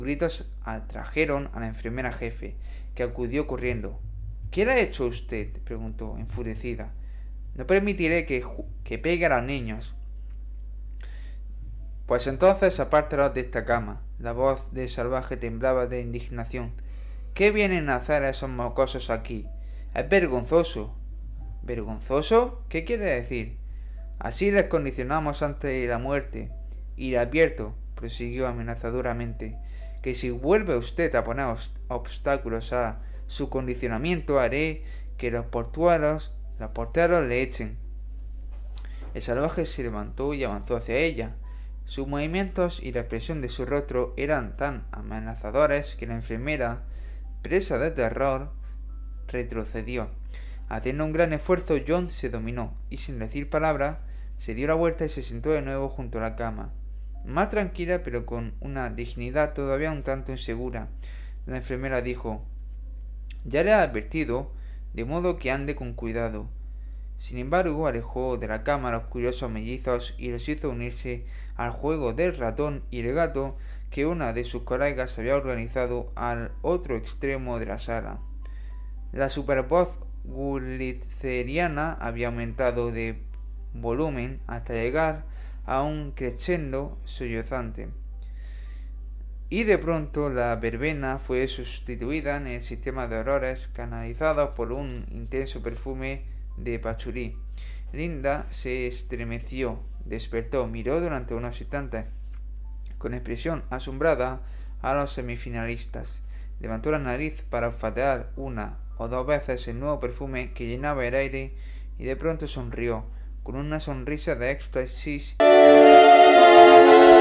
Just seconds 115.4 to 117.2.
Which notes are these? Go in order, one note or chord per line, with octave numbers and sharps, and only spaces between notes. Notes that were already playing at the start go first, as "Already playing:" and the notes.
Already playing: D4 F#4 A4 D5 E5
D#5 F5
C#4 F4 A4
E5 F#5